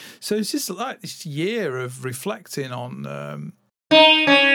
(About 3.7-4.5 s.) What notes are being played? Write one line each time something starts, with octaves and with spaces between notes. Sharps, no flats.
D#4
C#4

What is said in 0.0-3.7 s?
So it's just like this year of reflecting on um,